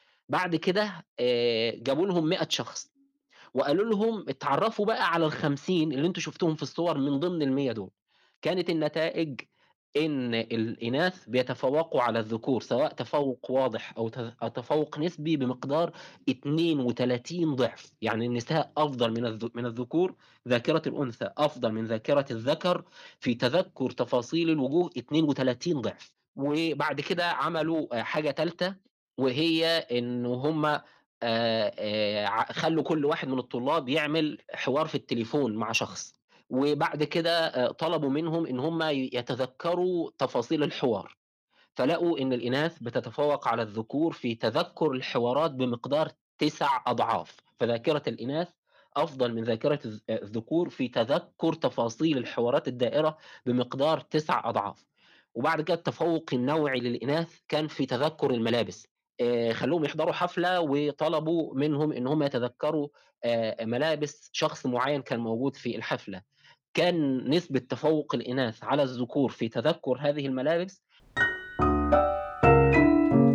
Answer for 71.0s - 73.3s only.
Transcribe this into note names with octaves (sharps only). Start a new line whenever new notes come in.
F#6 A#6
D2 D#6
D5 F#5 G5 E6
C#2 A#4 F5 F#5 E6 E7
D3 E4 B6 D#7
C#3 A#3